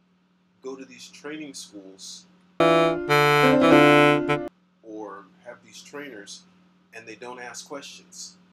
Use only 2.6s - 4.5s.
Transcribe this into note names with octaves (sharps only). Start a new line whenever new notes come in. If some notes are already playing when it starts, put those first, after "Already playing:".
Already playing: E3 D4 F4
D3
C4
D4
E3 E4
D3 D4 F4
D3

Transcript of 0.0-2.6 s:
go to these training schools